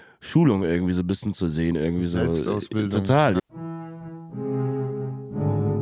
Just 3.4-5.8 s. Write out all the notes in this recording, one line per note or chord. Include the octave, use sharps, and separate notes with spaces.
E3
C3 G#3
G#1 A2 D3 G#3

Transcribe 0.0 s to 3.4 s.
Schulung irgendwie so ein bisschen zu sehen, irgendwie so. Total, ja.